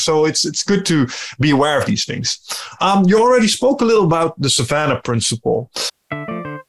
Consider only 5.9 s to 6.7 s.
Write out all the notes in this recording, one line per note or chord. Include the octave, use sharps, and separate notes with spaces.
D3 E5
F3 A3 D5
D3 C5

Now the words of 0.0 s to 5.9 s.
So it's it's good to be aware of these things. Um, you already spoke a little about the Savannah principle,